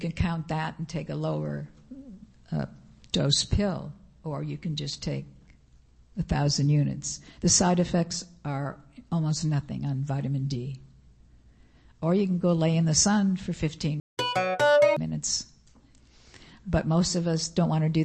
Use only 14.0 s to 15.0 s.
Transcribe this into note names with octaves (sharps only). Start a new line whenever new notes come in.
B4
F#3
D4
D#4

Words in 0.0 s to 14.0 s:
can count that and take a lower uh, dose pill, or you can just take a thousand units. The side effects are almost nothing on vitamin D. Or you can go lay in the sun for 15